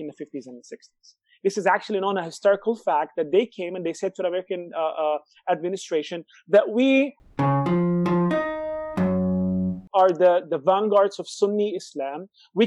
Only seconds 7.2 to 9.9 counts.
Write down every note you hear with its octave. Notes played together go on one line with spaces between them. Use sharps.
C#3
F3
F3
D#4
F#2